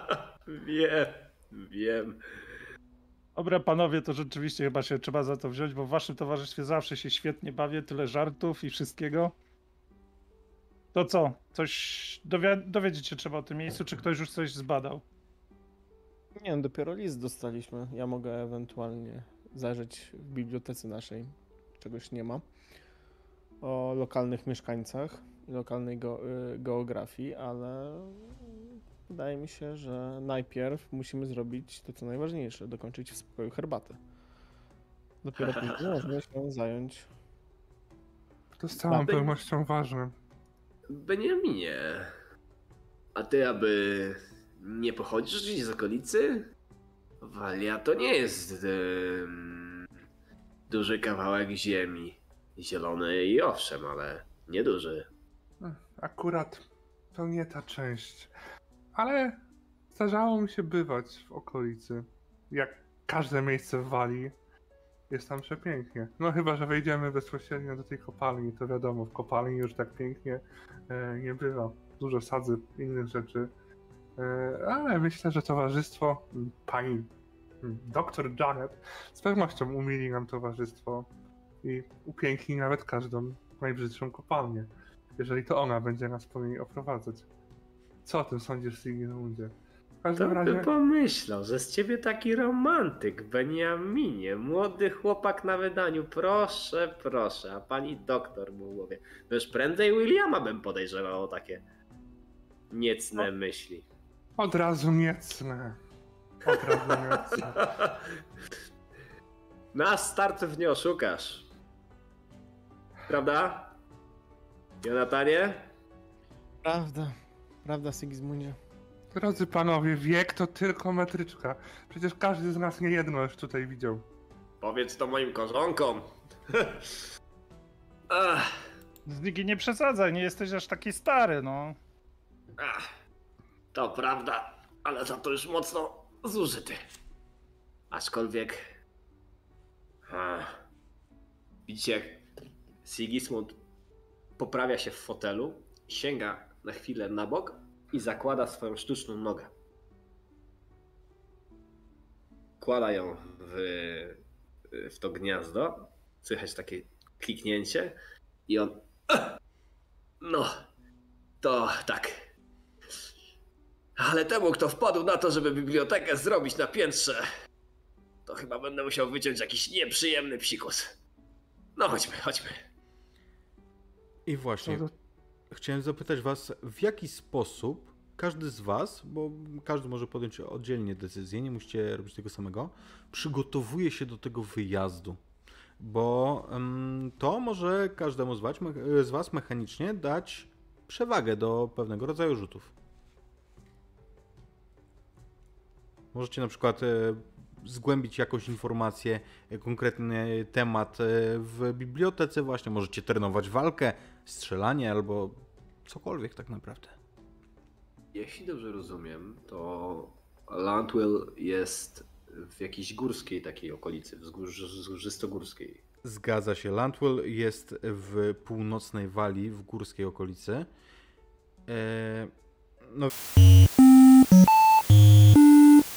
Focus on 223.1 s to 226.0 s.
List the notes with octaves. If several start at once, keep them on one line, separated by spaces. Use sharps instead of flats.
F#2
C4
F#3
A5
G#2
D4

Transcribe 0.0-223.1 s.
wiem, wiem. Dobra, panowie, to rzeczywiście chyba się trzeba za to wziąć, bo w waszym towarzystwie zawsze się świetnie bawię, tyle żartów i wszystkiego. To co? Coś dowi- dowiedzieć się trzeba o tym miejscu, czy ktoś już coś zbadał? Nie, dopiero list dostaliśmy. Ja mogę ewentualnie zajrzeć w bibliotece naszej. Czegoś nie ma. O lokalnych mieszkańcach i lokalnej y, geografii, ale wydaje mi się, że najpierw musimy zrobić to, co najważniejsze, dokończyć w spokoju herbatę. Dopiero później można się zająć. To z całą pewnością ważne. Beniaminie, a ty aby nie pochodzisz gdzieś z okolicy? Walia to nie jest duży kawałek ziemi. Zielony i owszem, ale nieduży. Akurat to nie ta część. Ale zdarzało mi się bywać w okolicy. Jak każde miejsce w Walii, jest tam przepięknie. No chyba, że wejdziemy bezpośrednio do tej kopalni, to wiadomo, w kopalni już tak pięknie e, nie bywa. Dużo sadzy, innych rzeczy. E, ale myślę, że towarzystwo, pani doktor Janet z pewnością umili nam towarzystwo i upiękni nawet każdą najbrzydszą kopalnię jeżeli to ona będzie nas po niej oprowadzać. Co o tym sądzisz, Sigismundzie? W każdym To by razie, pomyślał, że z ciebie taki romantyk, Beniaminie, młody chłopak na wydaniu, proszę, proszę, a pani doktor mu głowie. Wiesz, prędzej Williama bym podejrzewał o takie niecne myśli. od razu niecne. Od razu niecne. Na startów nie oszukasz. Prawda? Jonatanie? Prawda, prawda, Sigismundzie. Drodzy panowie, wiek to tylko metryczka. Przecież każdy z nas nie jedno już tutaj widział. Powiedz to moim korzonkom. Zdiggy, nie przesadzaj, nie jesteś aż taki stary, no. ach, to prawda, ale za to już mocno zużyty. Aczkolwiek... Ach. Widzicie, jak Sigismund poprawia się w fotelu, sięga na chwilę na bok i zakłada swoją sztuczną nogę. Kłada ją w, w to gniazdo, słychać takie kliknięcie i on... No, to tak. Ale temu, kto wpadł na to, żeby bibliotekę zrobić na piętrze, to chyba będę musiał wyciąć jakiś nieprzyjemny psikus. No chodźmy, chodźmy. I właśnie, to- chciałem zapytać Was, w jaki sposób każdy z Was, bo każdy może podjąć oddzielnie decyzję, nie musicie robić tego samego, przygotowuje się do tego wyjazdu. Bo to może każdemu z was, z was mechanicznie dać przewagę do pewnego rodzaju rzutów. Możecie na przykład e, zgłębić jakąś informację, e, konkretny temat e, w bibliotece, właśnie możecie trenować walkę, strzelanie albo cokolwiek tak naprawdę. Jeśli dobrze rozumiem, to Landwell jest w jakiejś górskiej takiej okolicy, wzgórzystogórskiej. Zgadza się. Landwell jest w północnej Walii, w górskiej okolicy. no